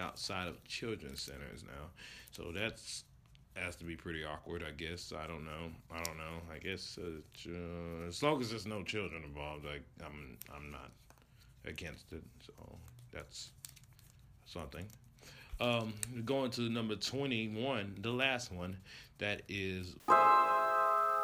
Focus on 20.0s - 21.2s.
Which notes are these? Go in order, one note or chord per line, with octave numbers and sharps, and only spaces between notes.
G#4 C5 E5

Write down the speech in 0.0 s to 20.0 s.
outside of children's centers now. So that's has to be pretty awkward, I guess. I don't know. I don't know. I guess uh, uh, as long as there's no children involved, I, I'm I'm not against it. So that's something. Um, going to number 21, the last one, that is,